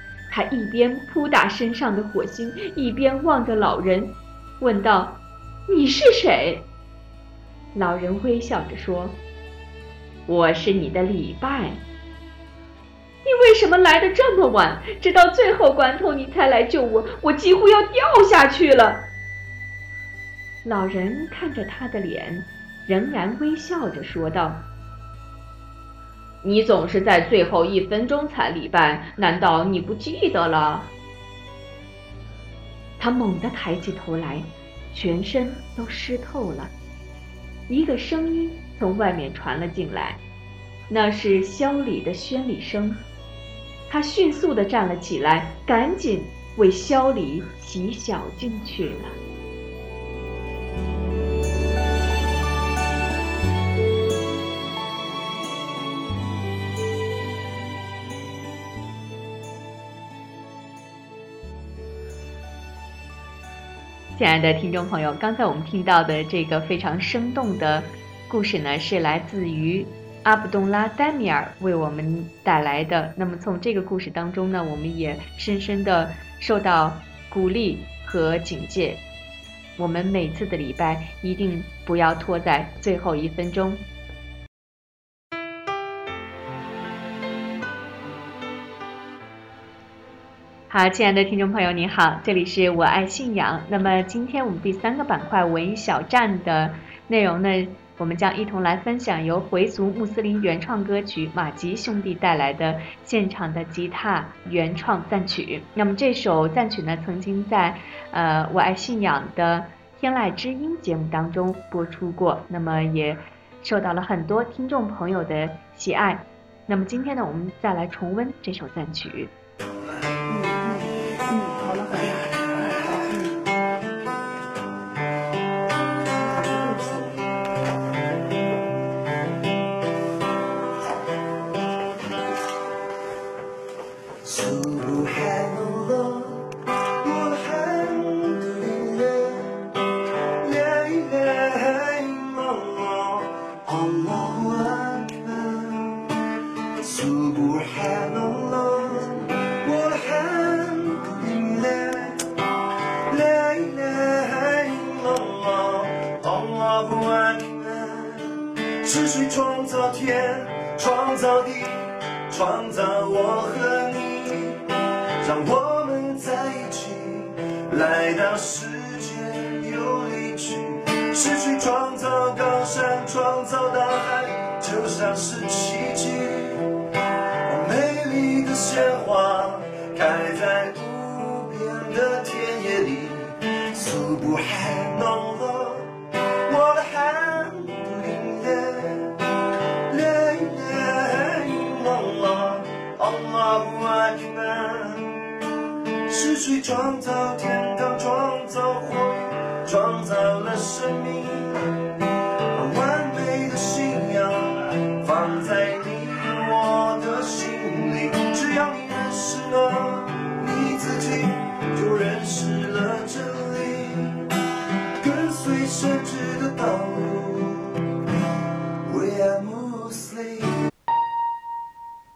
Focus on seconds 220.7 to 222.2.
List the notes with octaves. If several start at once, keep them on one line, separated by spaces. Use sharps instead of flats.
A#5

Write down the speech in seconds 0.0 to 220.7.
他一边扑打身上的火星，一边望着老人，问道：“你是谁？”老人微笑着说：“我是你的礼拜。”你为什么来的这么晚？直到最后关头你才来救我，我几乎要掉下去了。老人看着他的脸，仍然微笑着说道：“你总是在最后一分钟才礼拜，难道你不记得了？”他猛地抬起头来，全身都湿透了。一个声音从外面传了进来，那是萧里的宣礼声。他迅速地站了起来，赶紧为萧李洗小径去了。亲爱的听众朋友，刚才我们听到的这个非常生动的故事呢，是来自于。阿卜杜拉·丹米尔为我们带来的。那么，从这个故事当中呢，我们也深深的受到鼓励和警戒。我们每次的礼拜一定不要拖在最后一分钟。好，亲爱的听众朋友，你好，这里是我爱信仰。那么，今天我们第三个板块文艺小站的内容呢？我们将一同来分享由回族穆斯林原创歌曲马吉兄弟带来的现场的吉他原创赞曲。那么这首赞曲呢，曾经在呃我爱信仰的天籁之音节目当中播出过，那么也受到了很多听众朋友的喜爱。那么今天呢，我们再来重温这首赞曲。创造天